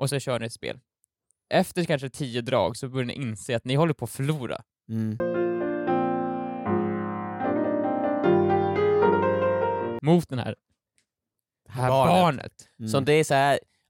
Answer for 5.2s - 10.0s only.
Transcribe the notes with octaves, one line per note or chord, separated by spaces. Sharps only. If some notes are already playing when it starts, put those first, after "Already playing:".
Already playing: A#2 F3 C5
F4
D4
A#2 F3 C4
G#2 F3
C4
A#2 G3 D4
D#4
D4
C4
D4
G2 D#3 G3 F4
G4
G#4
G2 F3 A#4
A#4
C5
C5
A#4
A#2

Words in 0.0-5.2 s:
Och så kör ni ett spel. Efter kanske tio drag så börjar ni inse att ni håller på att förlora Mm.